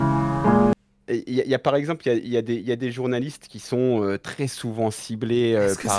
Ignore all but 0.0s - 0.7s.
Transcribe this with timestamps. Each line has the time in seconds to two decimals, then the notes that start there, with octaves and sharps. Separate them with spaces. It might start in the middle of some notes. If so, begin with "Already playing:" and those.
Already playing: C#3 E3 G#3
0.44 A#2 G#3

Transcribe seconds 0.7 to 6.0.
il y a, il y a par exemple, il y a, y des il y a des journalistes qui sont euh, très souvent ciblés euh, Est-ce que par.